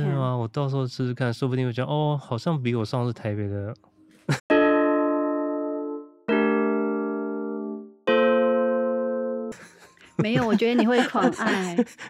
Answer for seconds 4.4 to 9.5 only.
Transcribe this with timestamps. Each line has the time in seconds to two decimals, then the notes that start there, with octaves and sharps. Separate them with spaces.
4.50 D4 F4 A4 D#5
6.28 A3 D4 G4 A#4
8.07 A#3 F4 A4 C5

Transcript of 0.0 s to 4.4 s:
对啊，我到时候吃吃看，说不定会觉得哦，好像比我上次台北的